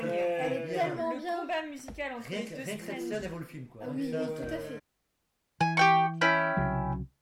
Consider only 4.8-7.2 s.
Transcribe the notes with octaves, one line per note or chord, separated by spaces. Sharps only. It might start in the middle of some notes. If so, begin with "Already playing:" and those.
E3 G#5
G4 G5 C#6
C#4 E4 G5
C2 C#3 F#3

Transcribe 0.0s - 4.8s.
Ouais, Elle est bien. tellement le bien. combat musical entre rien les que deux rien que cette scène, elle vaut le film, quoi. Ah oui, ça, oui, tout à fait.